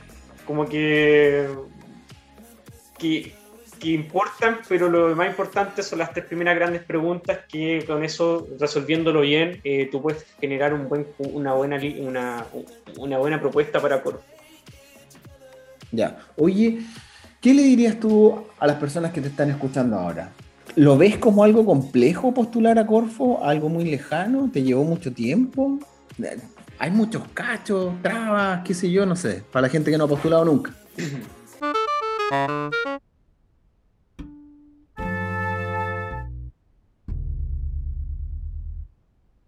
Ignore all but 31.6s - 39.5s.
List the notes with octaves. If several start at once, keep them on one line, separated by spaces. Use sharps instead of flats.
D4
A4
D5
A4
G#4
C#3
D3
A#4
C#4
D4
G2 F3 F#3 A4 A5
B1
D#1 C#2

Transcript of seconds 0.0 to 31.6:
como que, que, que importan, pero lo más importante son las tres primeras grandes preguntas que con eso, resolviéndolo bien, eh, tú puedes generar un buen, una, buena, una, una buena propuesta para Corfo. Ya. Oye, ¿qué le dirías tú a las personas que te están escuchando ahora? ¿Lo ves como algo complejo postular a Corfo? ¿Algo muy lejano? ¿Te llevó mucho tiempo? Hay muchos cachos, trabas, qué sé yo, no sé, para la gente que no ha postulado nunca.